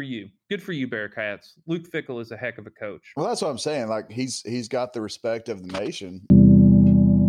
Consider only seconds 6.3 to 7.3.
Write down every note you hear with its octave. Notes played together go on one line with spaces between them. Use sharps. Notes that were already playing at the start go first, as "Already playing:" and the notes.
Already playing: E2 C3 G3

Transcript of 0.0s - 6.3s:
you, good for you, Bearcats. Luke Fickell is a heck of a coach. Well, that's what I'm saying. Like he's he's got the respect of the nation